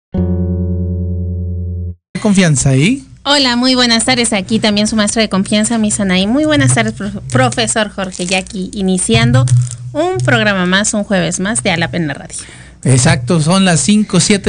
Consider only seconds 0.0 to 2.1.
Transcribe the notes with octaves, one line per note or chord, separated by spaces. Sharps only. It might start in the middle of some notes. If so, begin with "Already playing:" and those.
F2 F#3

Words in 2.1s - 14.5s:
de confianza ahí. Hola, muy buenas tardes. Aquí también su maestro de confianza, Miss Anaí. Muy buenas tardes, profesor Jorge, ya aquí iniciando un programa más, un jueves más de A la Pena Radio. Exacto, son las 5, 7